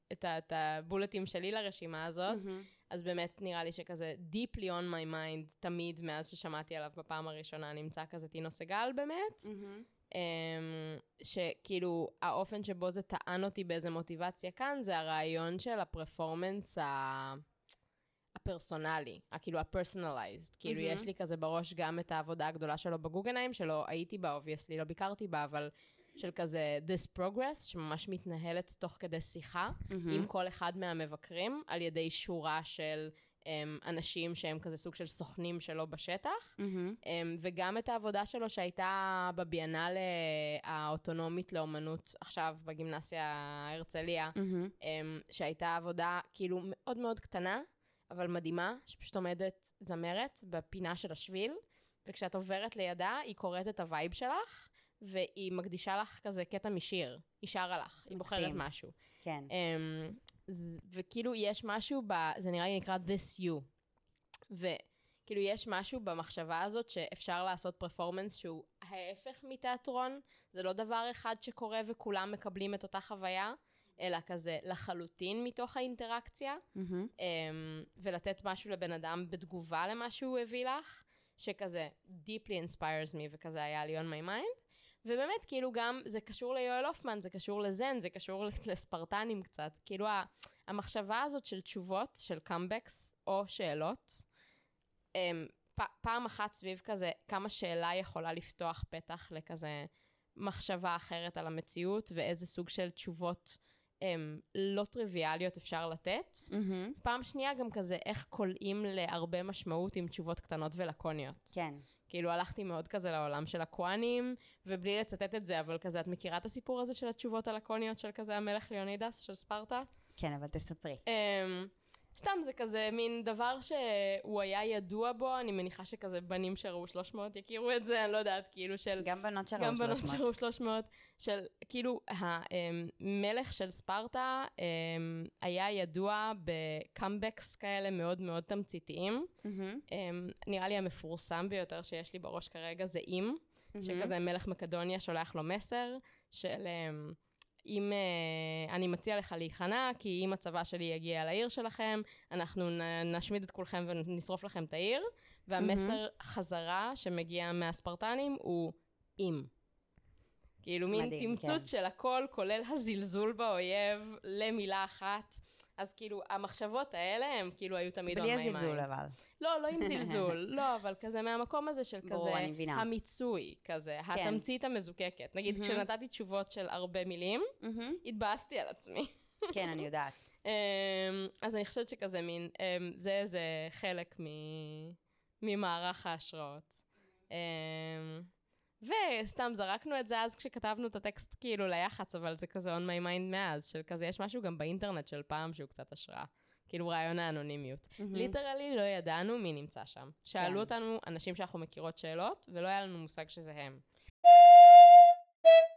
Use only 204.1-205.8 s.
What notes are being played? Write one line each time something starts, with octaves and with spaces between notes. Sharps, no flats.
F5
E5